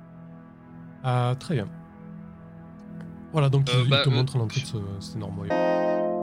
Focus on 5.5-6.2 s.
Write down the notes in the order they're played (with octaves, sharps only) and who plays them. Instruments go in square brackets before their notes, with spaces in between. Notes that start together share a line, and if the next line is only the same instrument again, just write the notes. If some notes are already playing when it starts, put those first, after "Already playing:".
Already playing: [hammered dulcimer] F3 A3 C4 F4 [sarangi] D#4